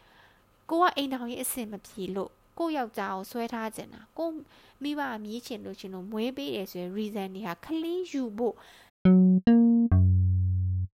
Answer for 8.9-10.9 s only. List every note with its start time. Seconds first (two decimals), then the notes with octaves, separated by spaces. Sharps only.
9.05 F#3
9.47 A#3
9.92 F#2